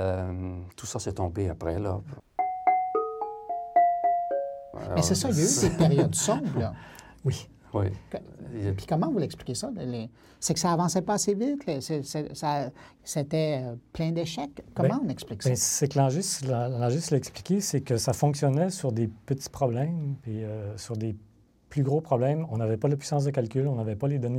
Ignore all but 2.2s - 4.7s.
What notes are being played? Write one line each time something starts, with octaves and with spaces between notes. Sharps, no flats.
F#5
F#5
A4
G#5
F5
F5
F5
C#5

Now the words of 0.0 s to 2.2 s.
tout ça s'est tombé après, là.